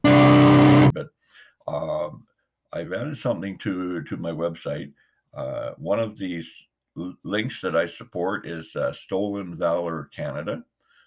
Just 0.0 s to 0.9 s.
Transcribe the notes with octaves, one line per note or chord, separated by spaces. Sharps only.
C2 D4